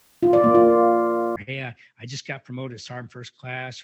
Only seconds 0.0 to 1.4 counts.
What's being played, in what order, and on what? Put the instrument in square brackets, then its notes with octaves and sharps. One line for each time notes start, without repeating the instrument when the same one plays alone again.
[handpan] F4
D5
A#3
F4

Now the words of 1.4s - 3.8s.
"Hey, I, I just got promoted to sergeant first class,"